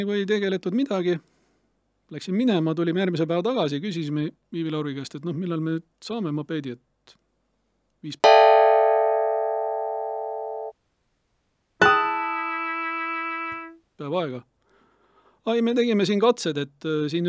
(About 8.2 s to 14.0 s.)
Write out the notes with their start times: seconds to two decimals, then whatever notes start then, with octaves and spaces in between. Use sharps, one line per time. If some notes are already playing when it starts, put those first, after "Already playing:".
8.24 A4 D5 E5 F5 G5 A5
11.82 E4 G#4 G5 A5 D#6 F#6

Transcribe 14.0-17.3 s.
päeva aega ai, me tegime siin katsed, et äh, siin